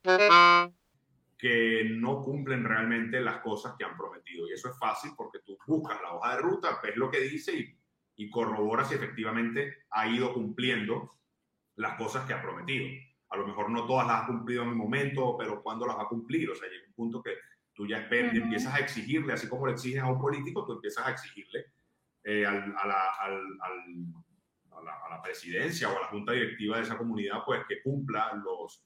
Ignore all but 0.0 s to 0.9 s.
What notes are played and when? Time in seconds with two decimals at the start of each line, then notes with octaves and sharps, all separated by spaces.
0.07 F#3
0.18 G#3
0.29 F3